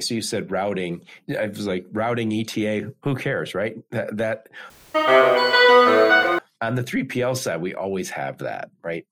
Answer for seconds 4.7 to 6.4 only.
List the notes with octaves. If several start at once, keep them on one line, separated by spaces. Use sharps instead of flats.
D#4
C3
B2
B4
B4
B3
A2
F#5
F3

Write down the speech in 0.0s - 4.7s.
So you said routing. I was like routing ETA, who cares, right? That, that